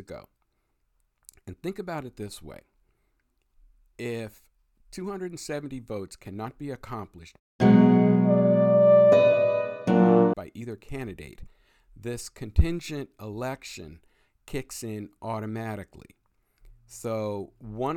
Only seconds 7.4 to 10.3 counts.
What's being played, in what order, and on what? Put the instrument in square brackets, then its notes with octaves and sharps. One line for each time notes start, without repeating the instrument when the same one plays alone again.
[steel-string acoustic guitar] B2 F#3 G#3
[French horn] D5
[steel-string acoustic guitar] B4 D#5
[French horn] A#2 [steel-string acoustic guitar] F#3 D4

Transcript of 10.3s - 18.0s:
by either candidate, this contingent election kicks in automatically. So, one